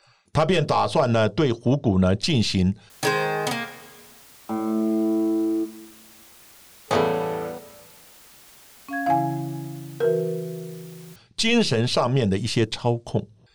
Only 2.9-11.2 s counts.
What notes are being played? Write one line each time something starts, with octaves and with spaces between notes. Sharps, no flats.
D#3 G#3 C5
A#3 B3
A2
E2 A2 C#3 E3 G3 B3 C#4 A4
C#4 F5 G#6
C#3 E3 E4 F5 G#5
E3 F#4 A#4 B4